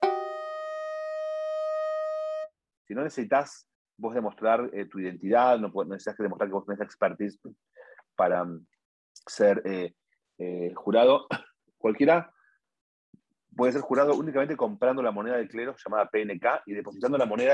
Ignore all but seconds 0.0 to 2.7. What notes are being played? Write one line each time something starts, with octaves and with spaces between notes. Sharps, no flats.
F#4 G4 D#5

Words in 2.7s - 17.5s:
Si no necesitas vos demostrar tu identidad, no, necesitas demostrar que vos tenés expertise para mm, ser eh, eh, jurado, cualquiera puede ser jurado únicamente comprando la moneda de clero llamada PNK y depositando la moneda